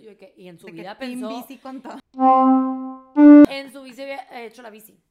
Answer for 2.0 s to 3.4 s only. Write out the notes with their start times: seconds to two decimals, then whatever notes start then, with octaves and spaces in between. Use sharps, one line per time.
2.17 C4
3.18 D4